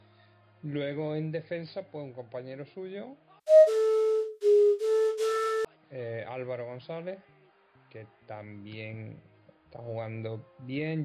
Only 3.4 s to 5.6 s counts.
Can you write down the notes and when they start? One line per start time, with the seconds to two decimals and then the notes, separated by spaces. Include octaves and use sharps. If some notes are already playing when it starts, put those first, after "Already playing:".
3.48 D#5
3.67 A4
4.42 G#4
4.80 A4
5.19 A4